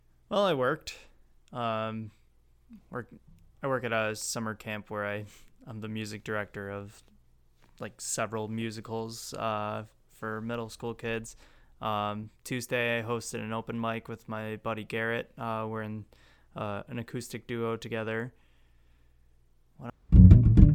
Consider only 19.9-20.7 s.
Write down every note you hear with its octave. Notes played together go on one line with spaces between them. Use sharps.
A1 F#2
B2
A2
A2 D3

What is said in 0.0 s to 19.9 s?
Well, I worked. Um, work. I work at a summer camp where I, I'm the music director of, like several musicals. Uh, for middle school kids. Um, Tuesday, I hosted an open mic with my buddy Garrett. Uh, we're in uh, an acoustic duo together. What